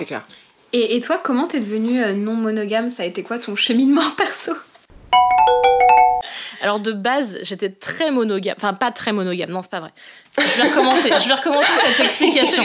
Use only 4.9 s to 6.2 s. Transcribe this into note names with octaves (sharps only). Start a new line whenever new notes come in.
F#5 B5
F#5
A5
B4
B4 G5
F#5
A5
F#5